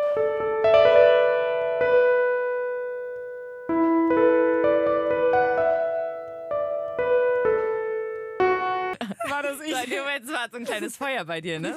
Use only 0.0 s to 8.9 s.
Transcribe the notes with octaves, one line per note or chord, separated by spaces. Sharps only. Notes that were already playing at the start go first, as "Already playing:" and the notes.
Already playing: D5
A4
A4
E5
D5
B4
D5
B4
E4
B4
A4
D5
D5
B4
F#5
E5
D5
B4
A4
F#4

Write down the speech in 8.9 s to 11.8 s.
war das ich. Seit Moment war so ein kleines Feuer bei dir, ne?